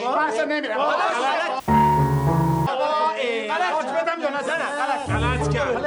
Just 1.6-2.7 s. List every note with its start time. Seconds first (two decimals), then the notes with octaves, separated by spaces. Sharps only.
1.68 D2 A#5
1.97 C#3
2.27 E3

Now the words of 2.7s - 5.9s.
غلط بدم یا نه غلط کرد.